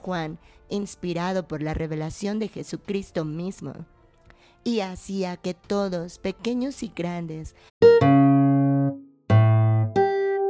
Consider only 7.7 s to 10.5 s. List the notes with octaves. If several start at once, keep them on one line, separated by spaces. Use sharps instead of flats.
A#4
C#3
A2
G4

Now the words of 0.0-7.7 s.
Juan, inspirado por la revelación de Jesucristo mismo, y hacía que todos, pequeños y grandes,